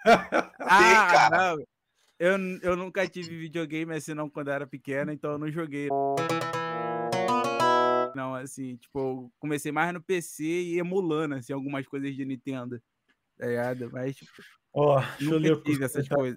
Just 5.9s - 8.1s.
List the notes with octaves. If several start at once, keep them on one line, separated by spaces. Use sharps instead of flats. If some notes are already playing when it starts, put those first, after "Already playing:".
Already playing: C#3
E3
E3
E3
E3
A#2
F#3
B3
C#4
B2 E4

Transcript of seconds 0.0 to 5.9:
ah, cara. Não. Eu, eu nunca tive videogame assim não quando eu era pequena, então eu não joguei